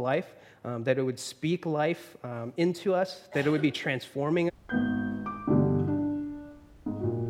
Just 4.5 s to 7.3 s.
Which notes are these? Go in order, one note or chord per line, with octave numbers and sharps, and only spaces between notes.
G#1 B3 G6
D6
G2 B2 D3 E3 G3 D4
D4
G#2
A#2 F#4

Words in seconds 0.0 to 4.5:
life um, that it would speak life um, into us, that it would be transforming